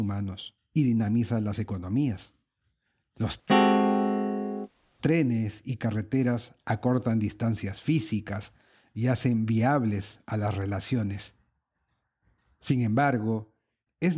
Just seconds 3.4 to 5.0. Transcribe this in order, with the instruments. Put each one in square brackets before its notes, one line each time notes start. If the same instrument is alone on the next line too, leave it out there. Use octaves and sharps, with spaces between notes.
[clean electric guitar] G#3 C4 F#4 G4 A4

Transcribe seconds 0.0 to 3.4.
humanos y dinamiza las economías. Los